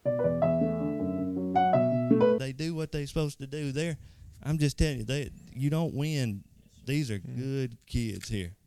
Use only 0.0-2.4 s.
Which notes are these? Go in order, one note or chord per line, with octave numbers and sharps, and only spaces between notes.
B2 D5
B4
E2 D5
E2 E5
A3
D3
F#2
F#2
F#3
F#3 F#5
B2 E5
B2
A3
B4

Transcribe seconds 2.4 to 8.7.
They do what they're supposed to do. They're, I'm just telling you, they you don't win. These are mm-hmm. good kids here.